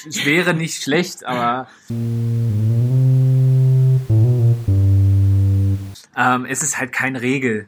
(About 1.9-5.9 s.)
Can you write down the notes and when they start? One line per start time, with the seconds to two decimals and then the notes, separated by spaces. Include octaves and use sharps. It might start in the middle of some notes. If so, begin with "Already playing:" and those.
Already playing: A#2
2.50 G#2
2.59 A2
2.70 A#2
2.81 B2
2.90 C3
4.10 A2
4.24 B2
4.39 A#2
4.68 G2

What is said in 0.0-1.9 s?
wäre nicht schlecht, aber